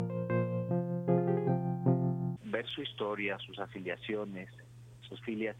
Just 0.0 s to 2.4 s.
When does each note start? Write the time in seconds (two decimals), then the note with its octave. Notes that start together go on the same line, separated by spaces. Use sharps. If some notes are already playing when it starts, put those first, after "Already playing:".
Already playing: A#2 F3 A#4
0.10 C5
0.29 A#2 F3 C5
0.68 C3 F3
1.07 C3 F3 G#4
1.18 F4
1.28 G4
1.37 G#4
1.47 C3 F3 G5
1.86 C3 F3